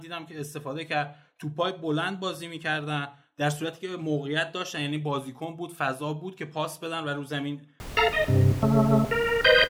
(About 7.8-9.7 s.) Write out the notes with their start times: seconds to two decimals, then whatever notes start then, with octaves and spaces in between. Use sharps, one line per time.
7.97 A4 F5 A#5
8.13 D#5
8.28 G2 C3
8.62 C#3 A3
9.11 A#4
9.44 B4 C5 D#5 G6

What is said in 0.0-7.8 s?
دیدم که استفاده کرد. توپای بلند بازی می‌کردن. در صورتی که موقعیت داشتن یعنی بازیکن بود فضا بود که پاس بدن و رو زمین